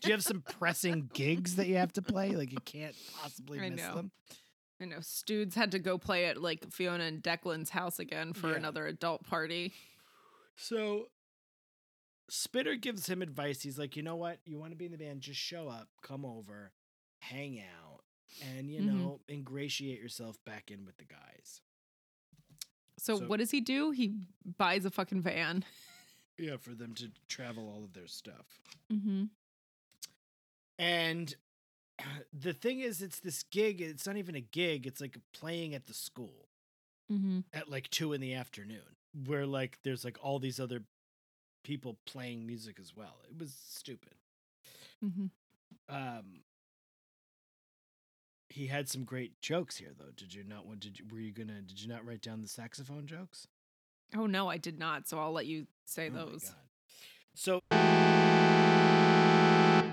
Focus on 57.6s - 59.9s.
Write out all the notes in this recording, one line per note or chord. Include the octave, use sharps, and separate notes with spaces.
E3 G#3 A3 F#4 G4